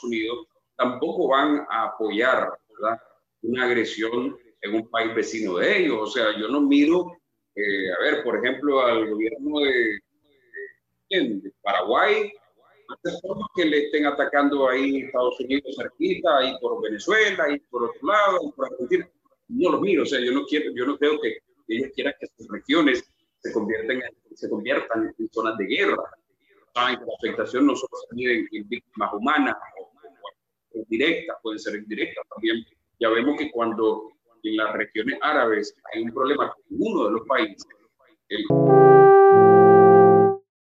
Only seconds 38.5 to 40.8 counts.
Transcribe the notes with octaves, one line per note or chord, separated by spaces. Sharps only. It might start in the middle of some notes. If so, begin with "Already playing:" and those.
Already playing: C#3 E3
G4
A2 F3